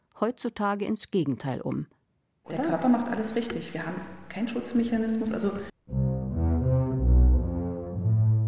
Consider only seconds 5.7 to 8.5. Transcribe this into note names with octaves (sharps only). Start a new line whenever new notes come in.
C2
E2
C3
B1
F2
A2